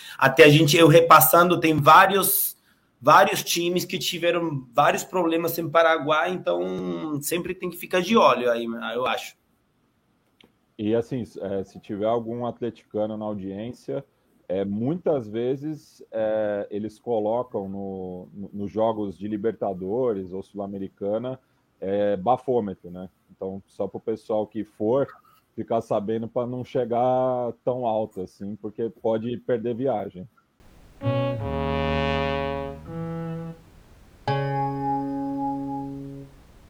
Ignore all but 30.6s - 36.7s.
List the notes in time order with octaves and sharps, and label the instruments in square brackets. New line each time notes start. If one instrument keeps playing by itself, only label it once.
[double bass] B2 [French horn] C#4
[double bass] D#2 [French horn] C#3
[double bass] E3
[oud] C#3 [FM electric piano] G#5